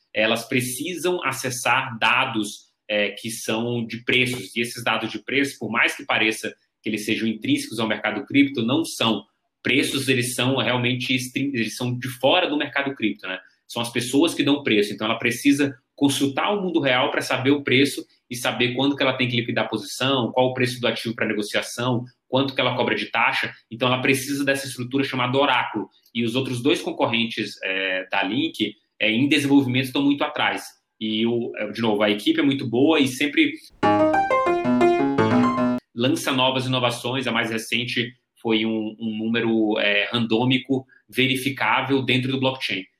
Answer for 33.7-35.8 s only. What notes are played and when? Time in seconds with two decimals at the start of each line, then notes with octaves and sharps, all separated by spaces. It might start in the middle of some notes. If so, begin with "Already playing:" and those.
33.83 G#2
33.99 D#4
34.13 G5
34.30 C5
34.46 F4
34.64 B2
34.81 F4
34.99 C#3
35.18 A2
35.31 B1
35.43 C6
35.57 B2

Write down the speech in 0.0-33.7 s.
elas precisam acessar dados é, que são de preços. E esses dados de preço, por mais que pareça que eles sejam intrínsecos ao mercado cripto, não são. Preços, eles são realmente eles são de fora do mercado cripto, né? São as pessoas que dão preço. Então, ela precisa consultar o mundo real para saber o preço e saber quando que ela tem que liquidar a posição, qual o preço do ativo para negociação, quanto que ela cobra de taxa. Então, ela precisa dessa estrutura chamada oráculo. E os outros dois concorrentes é, da Link, é, em desenvolvimento estão muito atrás. E, o, é, de novo, a equipe é muito boa e sempre